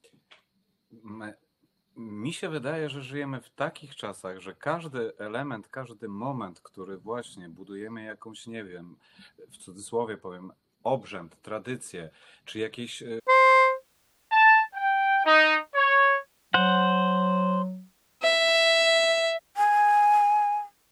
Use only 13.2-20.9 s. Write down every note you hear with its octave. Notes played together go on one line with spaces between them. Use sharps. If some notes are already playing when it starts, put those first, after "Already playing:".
C5
A5
G5
D#4
C#5
F#3 C5 F#5
E5
G#5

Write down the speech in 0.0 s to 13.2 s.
Mi się wydaje, że żyjemy w takich czasach, że każdy element, każdy moment, który właśnie budujemy jakąś, nie wiem, w cudzysłowie powiem, obrzęd, tradycję, czy jakieś, e,